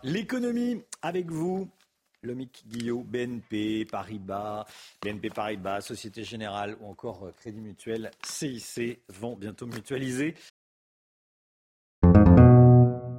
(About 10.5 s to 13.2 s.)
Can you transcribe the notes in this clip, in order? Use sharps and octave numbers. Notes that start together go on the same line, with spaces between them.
F2
G#2
F2
B2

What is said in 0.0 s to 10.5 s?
L'économie avec vous. Lomic Guillot, BNP, Paribas, BNP Paribas, Société Générale ou encore euh, Crédit Mutuel, CIC vont bientôt mutualiser